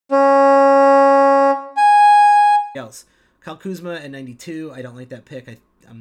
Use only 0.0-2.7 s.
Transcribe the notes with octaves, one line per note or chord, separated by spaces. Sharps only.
C#4
G#5